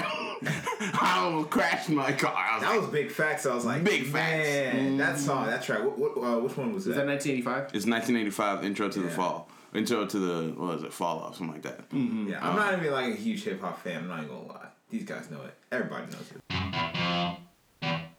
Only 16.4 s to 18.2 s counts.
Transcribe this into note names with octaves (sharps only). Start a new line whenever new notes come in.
F#2
E2
F2
E2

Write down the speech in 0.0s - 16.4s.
I almost crashed my car. Was That like, was big facts. I was like, Big facts. Man, that song, that track. What, what, uh, which one was Is that that? 1985? It's 1985 intro to the fall. Intro to the what was it? Fall off, something like that. Yeah, I'm not even like a huge hip hop fan. I'm not even gonna lie. These guys know it. Everybody knows it.